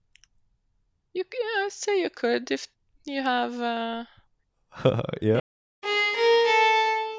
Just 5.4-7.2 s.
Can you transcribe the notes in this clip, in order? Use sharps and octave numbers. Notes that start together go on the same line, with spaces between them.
G#4
A#4
A4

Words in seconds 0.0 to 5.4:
You yeah, say you could if you have. Uh, yeah.